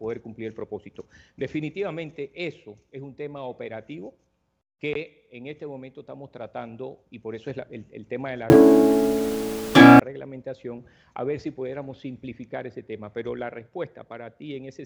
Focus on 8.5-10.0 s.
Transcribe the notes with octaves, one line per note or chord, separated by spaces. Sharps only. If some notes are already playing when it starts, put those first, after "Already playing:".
Already playing: D3 A3 C#4 E4
B2 F#3 C#4 E4 D5